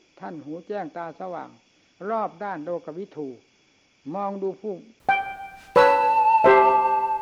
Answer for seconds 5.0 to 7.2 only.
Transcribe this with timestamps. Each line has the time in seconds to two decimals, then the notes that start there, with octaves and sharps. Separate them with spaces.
5.09 G5
5.76 B4 C#5 A5 E6
6.44 G4 C5 E5